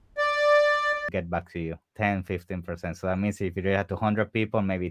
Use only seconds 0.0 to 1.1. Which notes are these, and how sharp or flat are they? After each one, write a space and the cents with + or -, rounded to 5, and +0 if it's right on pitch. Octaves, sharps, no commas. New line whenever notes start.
D5 +5